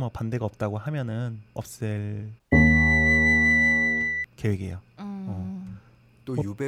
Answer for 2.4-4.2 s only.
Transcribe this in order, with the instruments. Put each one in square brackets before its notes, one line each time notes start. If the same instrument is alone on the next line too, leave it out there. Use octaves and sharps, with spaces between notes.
[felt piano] D#2 [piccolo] B6